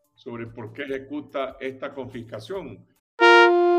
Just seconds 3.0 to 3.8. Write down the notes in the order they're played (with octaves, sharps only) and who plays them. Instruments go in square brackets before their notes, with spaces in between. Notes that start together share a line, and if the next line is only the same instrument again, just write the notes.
[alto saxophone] F4 [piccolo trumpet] A#4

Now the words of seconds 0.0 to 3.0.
sobre por qué ejecuta esta confiscación.